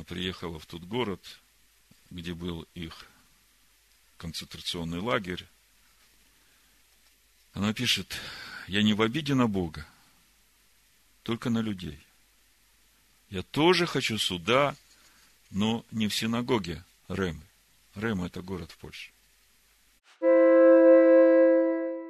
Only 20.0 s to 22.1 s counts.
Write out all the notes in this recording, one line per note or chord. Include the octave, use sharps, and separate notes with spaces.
E4 C5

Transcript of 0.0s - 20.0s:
приехала в тот город, где был их концентрационный лагерь. Она пишет, я не в обиде на Бога, только на людей. Я тоже хочу суда, но не в синагоге Ремы. Рема– это город в Польше.